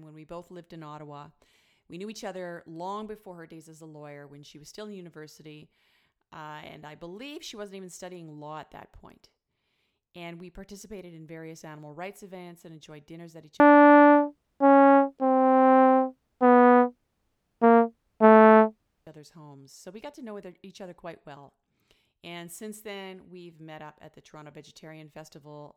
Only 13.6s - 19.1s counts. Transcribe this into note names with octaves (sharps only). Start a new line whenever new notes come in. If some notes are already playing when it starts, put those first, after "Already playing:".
Already playing: D4
C#4
C4
B3
A#3
A3